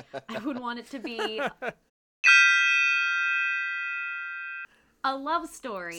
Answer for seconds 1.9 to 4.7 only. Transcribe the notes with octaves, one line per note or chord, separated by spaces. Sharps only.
F6 G6 B6 D#7 E7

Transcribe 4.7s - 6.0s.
a love story.